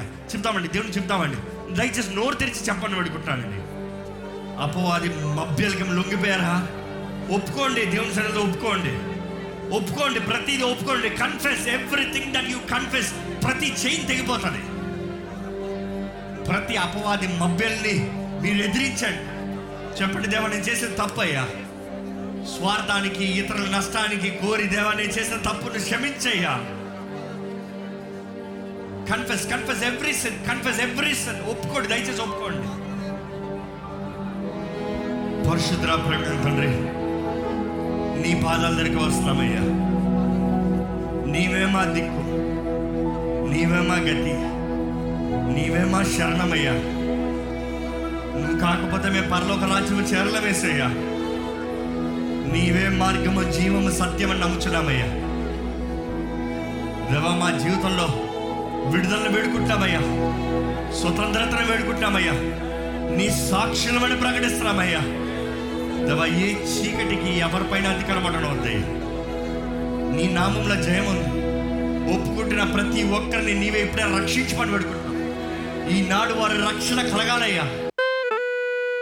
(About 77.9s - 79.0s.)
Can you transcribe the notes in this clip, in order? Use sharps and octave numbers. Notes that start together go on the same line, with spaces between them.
C5
B4
A4
B4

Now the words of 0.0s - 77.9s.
చెప్తామండి దేవుని చెప్తామండి. దయచేసి నోరు తెరిచి చెప్పండి పెడుకుంటానండి అపవాది మభ్యలకి లొంగిపోయారా? ఒప్పుకోండి దేవుని సన్నిధిలో ఒప్పుకోండి. ఒప్పుకోండి ప్రతిదీ ఒప్పుకోండి. Confess everything that you confess ప్రతి చైన్ తెగిపోతుంది. ప్రతి అపవాది మభ్యల్ని మీరు ఎదిరించండి. చెప్పండి దేవా నేను చేసిన తప్పయ్యా. స్వార్థానికి ఇతరుల నష్టానికి కోరి దేవా నేను చేసిన తప్పును క్షమించయ్యా. Confess confess every sin confess every sin ఒప్పుకోండి దయచేసి ఒప్పుకోండి. పరిశుద్ర ప్రకటన తండ్రి నీ పాదాల దగ్గరికి వస్తున్నామయ్యా. నీవే మా దిక్కు నీవే మా గతి నీవే మా శరణమయ్యా. నువ్వు కాకపోతే మేము పరలోక రాజ్యము చేరలమేసయ్యా నీవే మార్గము జీవము సత్యమని నమ్ముచున్నామయ్యా. దేవా మా జీవితంలో విడుదలను వేడుకుంటామయ్యా స్వతంత్రతను వేడుకుంటామయ్యా నీ సాక్షులమని ప్రకటిస్తున్నామయ్యా. దేవా ఏ చీకటికి ఎవరిపైన అధికారం ఉండవద్దయ్యా నీ నామంలో జయం ఉంది. ఒప్పుకుంటున్న ప్రతి ఒక్కరిని నీవే ఇప్పుడే రక్షించమని పెడుకుంటున్నావు ఈనాడు వారి రక్షణ కలగాలయ్యా.